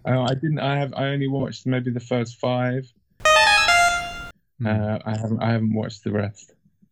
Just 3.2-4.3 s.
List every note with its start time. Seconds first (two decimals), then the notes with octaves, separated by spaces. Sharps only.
3.25 D#5
3.36 A5
3.47 G#5
3.57 E6
3.68 F5